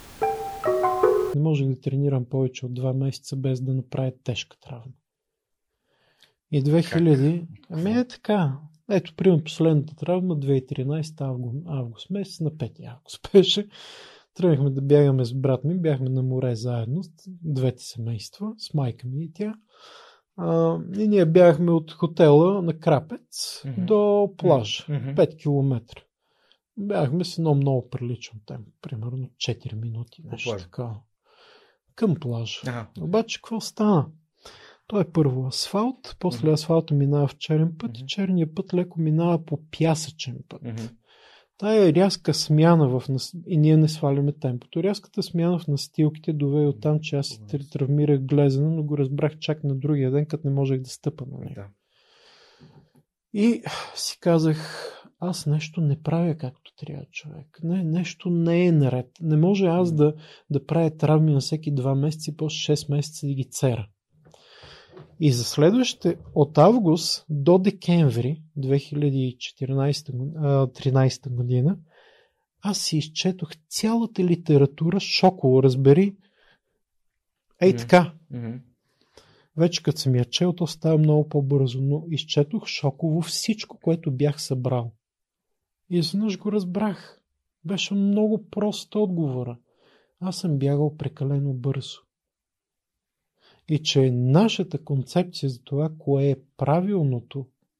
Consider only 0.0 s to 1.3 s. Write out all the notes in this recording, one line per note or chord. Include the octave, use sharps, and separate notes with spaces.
A4 G5
F#4 D#5 E6
F#5 C6
F#4 G#4 A4 B4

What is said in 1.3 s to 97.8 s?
не може да тренирам повече от 2 месеца без да направи тежка травма. И 2000... Ами е така. Ето, примерно последната травма, 2013 август, август месец, на 5 август беше. Тръгнахме да бягаме с брат ми, бяхме на море заедно, с двете семейства, с майка ми и тя. А, и ние бяхме от хотела на Крапец Мгм. до плаж, Мгм. 5 км. Бяхме с едно много прилично темпо, примерно 4 минути, нещо плажа? такова. Към плажа. Ага. Обаче какво стана? Той е първо асфалт, после асфалта минава в черен път и Мгм. черния път леко минава по пясъчен път. Мгм. тая рязка смяна в нас... и ние не сваляме темпото. Рязката смяна в настилките доведе от там, че аз травмирах глезена, но го разбрах чак на другия ден, като не можех да стъпа на него. Да. И си казах, аз нещо не правя както трябва човек. Не, нещо не е наред. Не може аз да, да правя травми на всеки два месеца и после 6 месеца да ги цера. И за следващите от август до декември 2013 година аз си изчетох цялата литература, шоково, разбери. Ей така. Вече като съм я чел, то става много по-бързо, но изчетох шоково всичко, което бях събрал. И изведнъж го разбрах. Беше много прост отговора. Аз съм бягал прекалено бързо. И че нашата концепция за това, кое е правилното